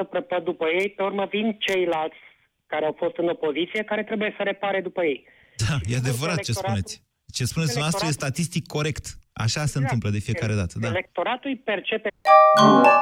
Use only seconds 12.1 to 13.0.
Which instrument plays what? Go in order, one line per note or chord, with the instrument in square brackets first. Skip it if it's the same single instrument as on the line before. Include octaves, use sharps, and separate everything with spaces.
[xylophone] D#5 G5 D6
[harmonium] D3 G3 A3 [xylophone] C6 C#6 F#6
[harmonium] B2 C#4
[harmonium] D5 G#5 [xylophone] A5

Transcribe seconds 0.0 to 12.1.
prăpăd după ei, pe urmă vin ceilalți care au fost în opoziție, care trebuie să repare după ei. Da, e adevărat ce spuneți. Ce spuneți noastră e statistic corect. Așa se întâmplă de fiecare dată. Da. Electoratul îi percepe